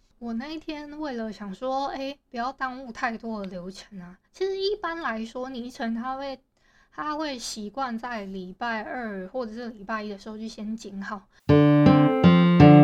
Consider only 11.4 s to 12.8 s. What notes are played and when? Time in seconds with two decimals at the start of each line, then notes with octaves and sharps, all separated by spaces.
11.49 D3
11.86 C4
12.24 F3
12.60 D3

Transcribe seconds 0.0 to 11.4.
我那一天为了想说，哎、不要耽误太多的流程啊。其实一般来说，倪晨他会他会习惯在礼拜二或者是礼拜一的时候就先剪好，